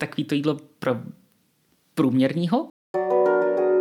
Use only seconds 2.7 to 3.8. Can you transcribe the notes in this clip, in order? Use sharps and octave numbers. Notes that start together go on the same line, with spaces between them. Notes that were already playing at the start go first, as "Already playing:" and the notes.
F#3 D5
B3 B4
D4 A#4
F#3
F#3 G#4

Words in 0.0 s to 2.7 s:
takový to jídlo pro průměrného